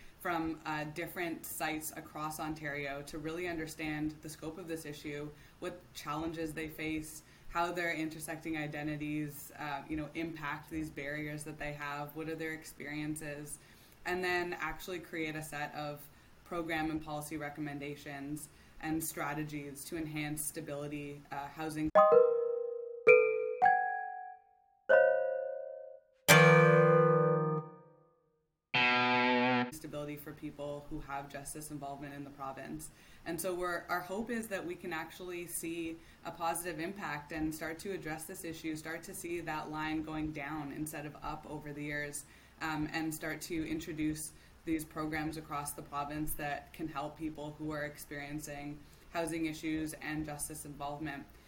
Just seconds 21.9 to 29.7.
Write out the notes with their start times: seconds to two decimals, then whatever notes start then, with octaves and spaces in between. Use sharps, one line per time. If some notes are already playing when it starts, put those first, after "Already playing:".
21.95 D#5 G5 C6 D#6
22.12 A#4 B4
23.07 A4 B4 D7 D#7
23.62 F#5 G5 G#6
24.89 C5 C#5 D#5 F5 B5
26.29 D#3 F3 B4 D5
28.75 B2